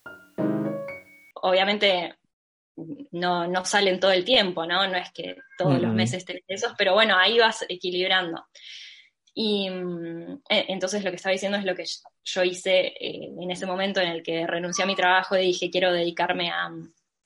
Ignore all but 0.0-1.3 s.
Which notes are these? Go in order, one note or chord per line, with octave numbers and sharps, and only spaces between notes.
F6
C3 D#3 G#3 D#4 E4
C#5
C#7